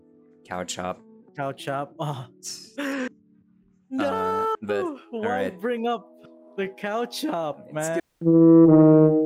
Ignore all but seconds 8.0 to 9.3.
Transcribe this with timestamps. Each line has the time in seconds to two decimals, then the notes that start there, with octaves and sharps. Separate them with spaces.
8.23 E3
8.67 D#3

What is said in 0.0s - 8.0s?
Cow Chop. cow chop. Oh. no, Uh, but, why alright. bring up the cow chop, It's, man?